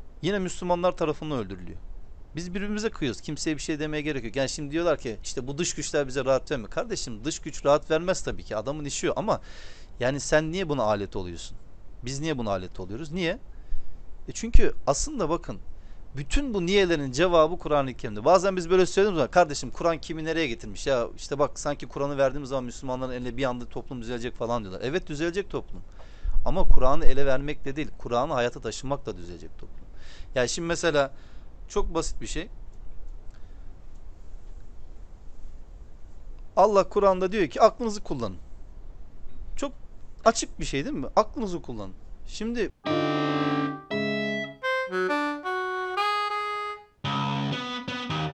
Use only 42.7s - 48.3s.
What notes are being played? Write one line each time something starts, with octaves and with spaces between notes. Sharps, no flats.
D3 C#4 D#4 F4 G4 G5
C#3 G#3 E5
C5
F#3
D4
F#4
G#4
G#4
C#2
B3
B3
D#2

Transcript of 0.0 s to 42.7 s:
yine Müslümanlar tarafından öldürülüyor. Biz birbirimize kıyıyoruz. Kimseye bir şey demeye gerek yok. Yani şimdi diyorlar ki işte bu dış güçler bize rahat vermiyor. Kardeşim dış güç rahat vermez tabii ki. Adamın işi o ama yani sen niye buna alet oluyorsun? Biz niye buna alet oluyoruz? Niye? E çünkü aslında bakın bütün bu niyelerin cevabı Kur'an-ı Kerim'de. Bazen biz böyle söylüyoruz ama kardeşim Kur'an kimi nereye getirmiş? Ya işte bak sanki Kur'an'ı verdiğimiz zaman Müslümanların eline bir anda toplum düzelecek falan diyorlar. Evet düzelecek toplum. Ama Kur'an'ı ele vermekle değil, Kur'an'ı hayata taşımakla düzelecek toplum. Yani şimdi mesela çok basit bir şey. Allah Kur'an'da diyor ki aklınızı kullanın. Çok açık bir şey değil mi? Aklınızı kullanın. Şimdi